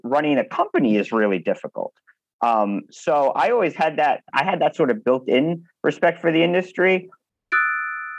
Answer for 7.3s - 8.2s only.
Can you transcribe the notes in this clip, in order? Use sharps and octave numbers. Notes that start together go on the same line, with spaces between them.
D#6 E6 F#6 A6 D7